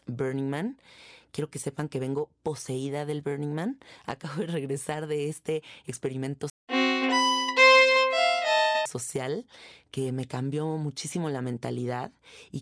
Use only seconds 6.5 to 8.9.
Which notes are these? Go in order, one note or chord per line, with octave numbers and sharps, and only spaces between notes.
C4 F#4
B5
C5 C6
E5 F5
D#5 A5